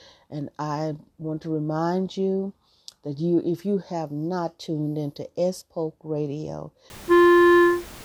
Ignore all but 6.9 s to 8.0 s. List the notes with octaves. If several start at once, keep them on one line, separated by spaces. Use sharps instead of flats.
F4